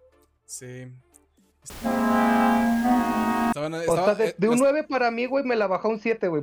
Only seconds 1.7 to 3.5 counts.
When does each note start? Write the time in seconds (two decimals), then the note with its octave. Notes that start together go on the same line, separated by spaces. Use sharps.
1.83 G#3 A#3 C4 E4 G4
2.83 G#3 B3 C4 D#4 F#4
2.97 A#3
3.12 A3
3.25 A#3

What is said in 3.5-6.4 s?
de, un 9 para mí, güey, me la bajó un 7, güey.